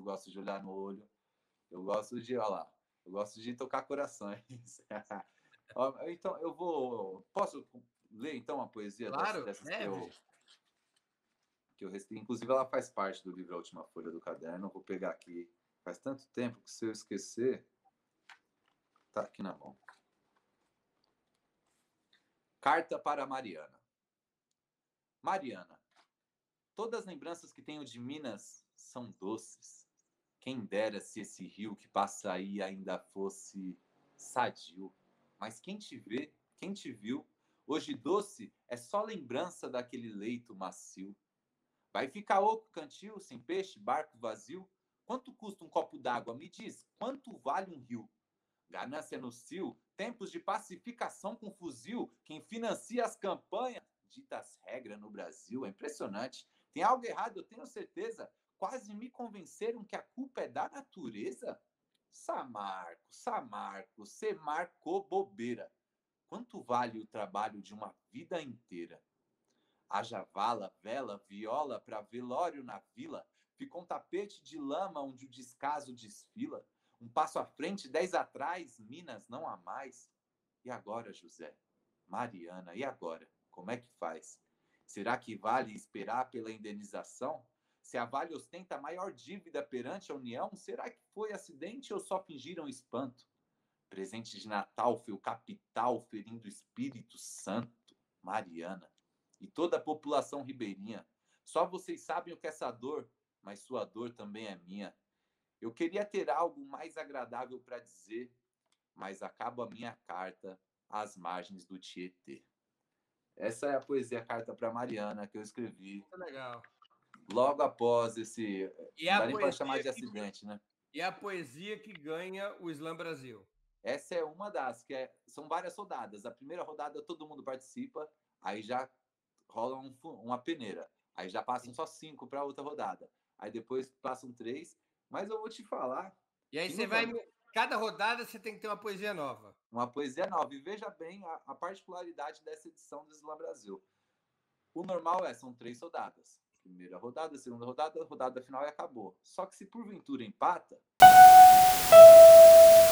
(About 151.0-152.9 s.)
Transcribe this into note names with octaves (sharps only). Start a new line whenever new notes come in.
F#5
E5